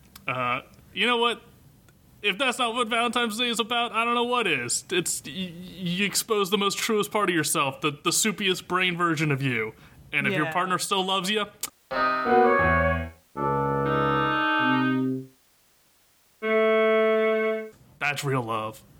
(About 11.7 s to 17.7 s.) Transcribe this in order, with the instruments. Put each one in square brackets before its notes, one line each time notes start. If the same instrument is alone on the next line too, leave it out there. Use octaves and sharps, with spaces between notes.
[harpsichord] C3 C4 D#4
[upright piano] A#3 B3 F#4 [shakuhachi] F#5
[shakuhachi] C#5 [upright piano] D6
[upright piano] E2
[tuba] C#2 [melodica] D4 A4
[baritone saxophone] D#4
[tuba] C3
[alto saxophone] A3